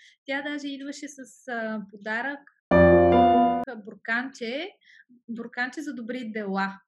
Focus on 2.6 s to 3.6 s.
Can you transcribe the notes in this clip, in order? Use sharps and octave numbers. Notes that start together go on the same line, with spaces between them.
F2 D5
F3
B3 F5
B3